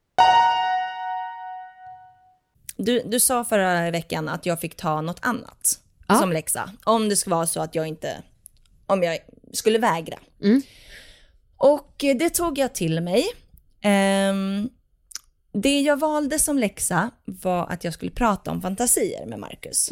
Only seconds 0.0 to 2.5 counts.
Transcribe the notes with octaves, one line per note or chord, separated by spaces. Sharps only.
F#5 A#5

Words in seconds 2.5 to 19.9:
du, du sa förra veckan att jag fick ta något annat Ja. som läxa. Om det skulle vara så att jag inte, om jag skulle vägra. Mm. Och eh, det tog jag till mig. Ehm, det jag valde som läxa var att jag skulle prata om fantasier med Marcus.